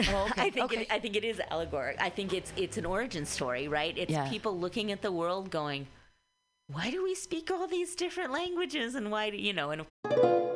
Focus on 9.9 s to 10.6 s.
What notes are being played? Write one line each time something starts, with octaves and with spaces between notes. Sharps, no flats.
G#4
D5
B4
F4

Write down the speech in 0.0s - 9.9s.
Oh, okay, I think okay. it, I think it is allegoric. I think it's it's an origin story, right? It's Yeah. people looking at the world going, why do we speak all these different languages and why do you know and of